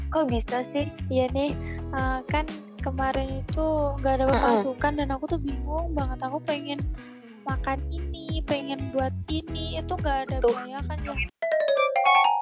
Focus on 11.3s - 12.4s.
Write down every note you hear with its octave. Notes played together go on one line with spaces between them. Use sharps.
E5
D#5
D5
C#5
C5 D6
F5 G5
F#5 G#5 C#6
G5 A5
G#5 A#5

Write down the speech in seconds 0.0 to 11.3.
Kok bisa sih? Iya nih, eh, kan kemarin itu nggak ada pemasukan dan aku tuh bingung banget. Aku pengen makan ini, pengen buat ini, itu nggak ada Tuh. biaya kan ya